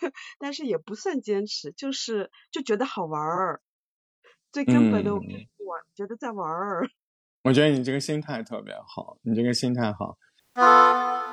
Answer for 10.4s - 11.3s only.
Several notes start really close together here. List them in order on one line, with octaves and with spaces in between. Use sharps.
B3 F4 A4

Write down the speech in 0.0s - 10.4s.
但是也不算坚持，就是就觉得好玩儿。最根本的，我觉得在玩儿。我觉得你这个心态特别好，你这个心态好。